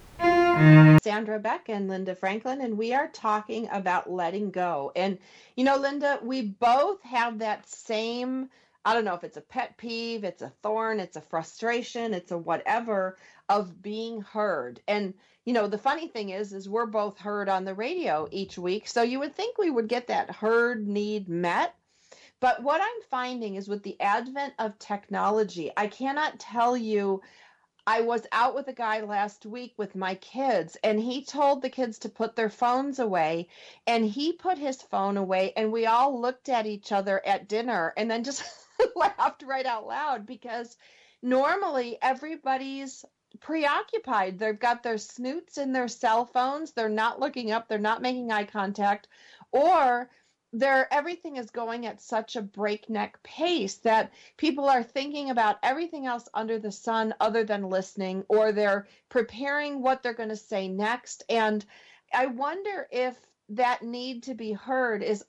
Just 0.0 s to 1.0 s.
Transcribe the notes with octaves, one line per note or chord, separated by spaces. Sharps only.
F4
D#3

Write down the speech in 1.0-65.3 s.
Sandra Beck and Linda Franklin, and we are talking about letting go. And, you know, Linda, we both have that same I don't know if it's a pet peeve, it's a thorn, it's a frustration, it's a whatever of being heard. And, you know, the funny thing is, is we're both heard on the radio each week. So you would think we would get that heard need met. But what I'm finding is with the advent of technology, I cannot tell you I was out with a guy last week with my kids, and he told the kids to put their phones away. And he put his phone away, and we all looked at each other at dinner and then just laughed right out loud because normally everybody's preoccupied. They've got their snoots in their cell phones, they're not looking up, they're not making eye contact, or there everything is going at such a breakneck pace that people are thinking about everything else under the sun other than listening or they're preparing what they're going to say next. And i wonder if that need to be heard is